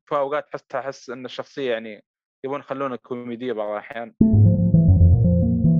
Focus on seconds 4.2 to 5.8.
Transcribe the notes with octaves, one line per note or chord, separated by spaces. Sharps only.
A3
G#2
F3
F3
E3
F#2
F2
A#2
F3
A#3
E3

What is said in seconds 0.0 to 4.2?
في اوقات حس أحس إن الشخصية يعني يبون يخلونها كوميدية بعض الأحيان.